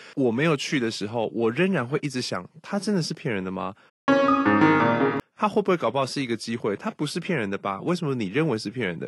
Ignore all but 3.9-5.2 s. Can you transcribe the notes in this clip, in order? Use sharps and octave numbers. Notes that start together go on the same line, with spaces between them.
C#4
D#6
G#2
D#3
A#2
C#3